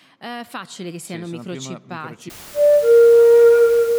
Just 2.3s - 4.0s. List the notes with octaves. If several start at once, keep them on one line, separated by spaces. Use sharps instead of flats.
D5
A#4